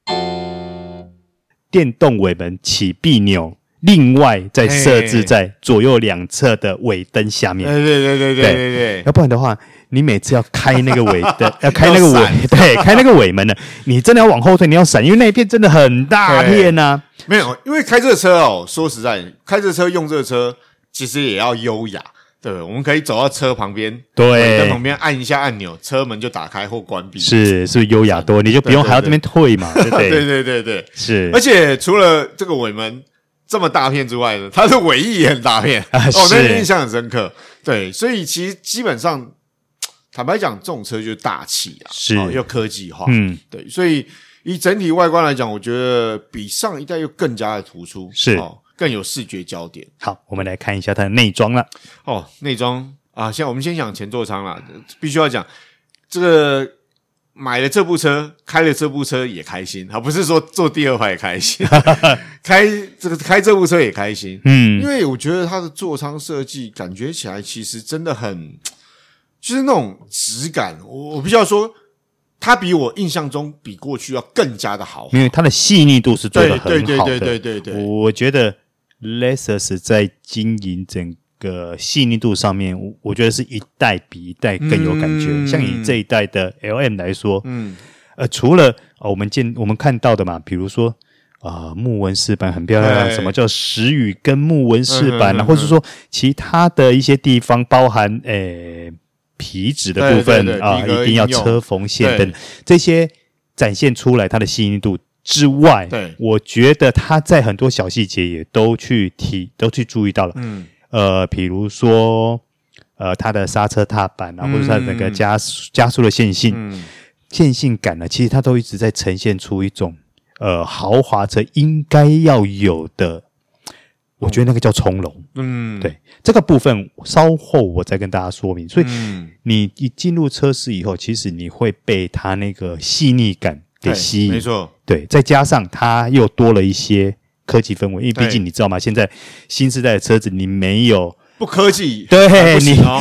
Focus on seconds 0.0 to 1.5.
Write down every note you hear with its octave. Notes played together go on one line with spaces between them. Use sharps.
F2 F#4 A5 C6